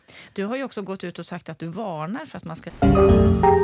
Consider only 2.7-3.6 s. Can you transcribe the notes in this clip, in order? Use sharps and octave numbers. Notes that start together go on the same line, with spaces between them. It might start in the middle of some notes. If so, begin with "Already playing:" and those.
G#1 D2 C#3 G3 C#4 F5
E2 G4 D5 D#6
B1 F#2 B2 A3
F2
G4 G#4 G5 A#5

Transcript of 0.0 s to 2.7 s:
Du har ju också gått ut och sagt att du varnar för att man ska